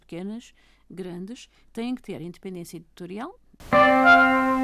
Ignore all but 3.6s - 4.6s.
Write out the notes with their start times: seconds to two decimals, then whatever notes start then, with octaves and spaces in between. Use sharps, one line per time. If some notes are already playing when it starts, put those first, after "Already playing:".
3.73 C4 D5
4.05 F5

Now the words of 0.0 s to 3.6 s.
pequenas, grandes, têm que ter independência editorial,